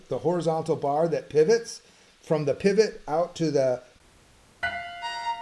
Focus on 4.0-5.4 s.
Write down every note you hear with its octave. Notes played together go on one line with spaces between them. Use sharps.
F5 F#6 B6
A#5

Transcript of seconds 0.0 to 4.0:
the, horizontal bar that pivots from the pivot out to the